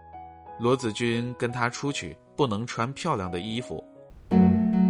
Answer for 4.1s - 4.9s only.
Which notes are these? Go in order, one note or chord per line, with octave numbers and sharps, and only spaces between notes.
F#2 F#3 A3 B3 F#4
F#3